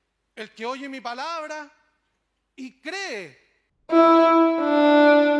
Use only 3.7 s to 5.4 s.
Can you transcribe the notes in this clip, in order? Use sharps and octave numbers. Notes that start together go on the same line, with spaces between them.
E4
D4